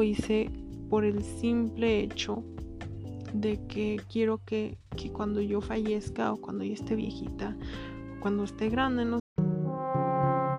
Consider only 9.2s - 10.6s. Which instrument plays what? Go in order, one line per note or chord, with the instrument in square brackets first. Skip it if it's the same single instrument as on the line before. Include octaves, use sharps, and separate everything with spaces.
[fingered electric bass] D#3 F#3
[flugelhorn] C4
[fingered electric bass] C#3 F3
C#3 F3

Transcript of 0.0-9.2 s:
hice por el simple hecho de que quiero que, que cuando yo fallezca o cuando yo esté viejita, cuando esté grande, no